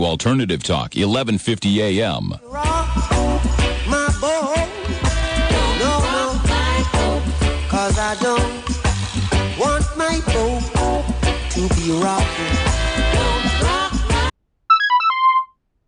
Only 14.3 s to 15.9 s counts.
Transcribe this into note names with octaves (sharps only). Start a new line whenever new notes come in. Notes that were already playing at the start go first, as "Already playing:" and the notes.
E6
G#6
B5
E6
C6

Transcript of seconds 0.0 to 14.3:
alternative talk. 1150 AM. my boat. No, no. Cause I don't want my boat to be rocking.